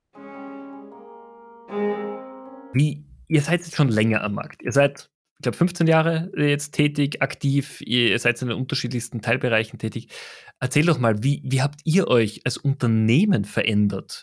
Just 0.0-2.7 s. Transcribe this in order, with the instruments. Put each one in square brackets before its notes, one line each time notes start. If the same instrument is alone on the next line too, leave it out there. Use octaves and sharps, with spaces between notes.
[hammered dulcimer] G#3 [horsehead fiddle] C#4
[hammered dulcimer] G3
G#3
A#3
[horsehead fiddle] G#3 [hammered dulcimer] C4
[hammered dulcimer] A#3
C4
C#4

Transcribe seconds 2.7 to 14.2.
Wie, ihr seid jetzt schon länger am Markt. Ihr seid, ich glaube, 15 Jahre jetzt tätig, aktiv. Ihr seid in den unterschiedlichsten Teilbereichen tätig. Erzähl doch mal, wie, wie habt ihr euch als Unternehmen verändert?